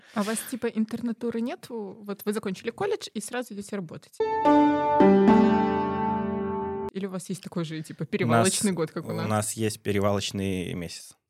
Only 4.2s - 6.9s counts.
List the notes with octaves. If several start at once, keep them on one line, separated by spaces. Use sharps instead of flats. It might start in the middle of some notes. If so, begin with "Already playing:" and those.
Already playing: A4
D4
G3
A3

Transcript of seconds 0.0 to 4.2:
А у вас типа интернатуры нету? Вот вы закончили колледж и сразу идете работать?